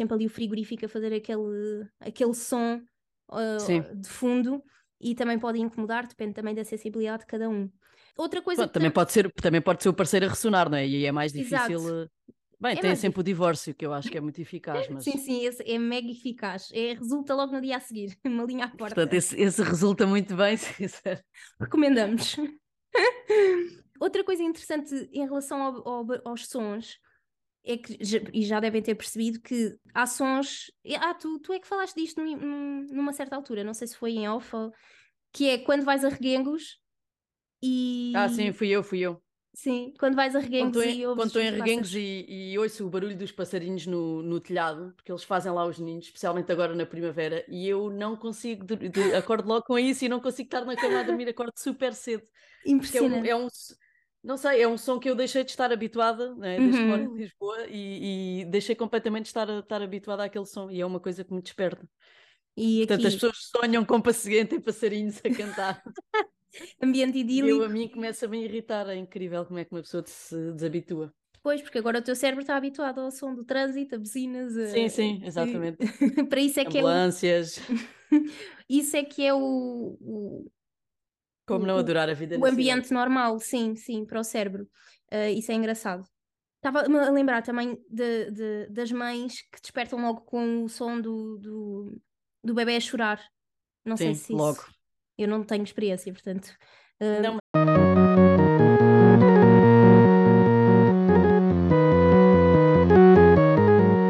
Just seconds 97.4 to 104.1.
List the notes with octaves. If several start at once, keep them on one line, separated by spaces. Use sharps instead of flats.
D#3 D#5
D#5
F#2 C#5
F#3 D#5
F#2 C#5
D#3 A#4
A#2 G#4
A#2
F#3
F#3 B4
A#4
G#4
A#2 A#4
A#2
F#3
F#3
A#2
A#2
F#3
F#3
F2 G#4
A#4
G#4
F#3
F2
D#3 B4
F2
F#3
F2
D#3
F2
G#4
F#3 F#4
F2 G#4
D#3 C#5
G#2 A#4
G#4
F#3 A#4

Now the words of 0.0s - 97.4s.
sempre ali o frigorífico a fazer aquele, aquele som uh, de fundo e também pode incomodar, depende também da sensibilidade de cada um. Outra coisa também, pode ser, também pode ser o parceiro a ressonar, não é? E aí é mais difícil. Exato. Bem, é tem sempre o divórcio, que eu acho que é muito eficaz. Mas... Sim, sim, esse é mega eficaz. É, resulta logo no dia a seguir, uma linha à porta. Portanto, esse, esse resulta muito bem, se Recomendamos. Outra coisa interessante em relação ao, ao, aos sons é que, e já devem ter percebido que há sons. Ah, tu, tu é que falaste disto num, numa certa altura, não sei se foi em off, que é quando vais a reguengos e. Ah, sim, fui eu, fui eu. Sim, quando vais a reguengos quando e ouves. Quando estou em reguengos e, e, ouço o barulho dos passarinhos no, no telhado, porque eles fazem lá os ninhos, especialmente agora na primavera, e eu não consigo, de, de, acordo logo com isso e não consigo estar na cama a dormir, acordo super cedo. Impressionante. É um, é um não sei, é um som que eu deixei de estar habituada, né? desde que moro em uhum. Lisboa, e, e, deixei completamente de estar, estar habituada àquele som, e é uma coisa que me desperta. E Portanto, aqui... as pessoas sonham com paciente e passarinhos a cantar. Ambiente idílico. Eu a mim começa a me irritar, é incrível como é que uma pessoa se deshabitua. Pois, porque agora o teu cérebro está habituado ao som do trânsito, a buzinas. A... Sim, sim, exatamente. Para isso é que Ambulâncias. é. O... isso é que é o, o como não adorar a vida O ambiente cidade. normal, sim, sim, para o cérebro. Uh, isso é engraçado. Estava-me a lembrar também de, de, das mães que despertam logo com o som do, do, do bebê a chorar. Não sim, sei se logo. Eu não tenho experiência, portanto. Uh, não,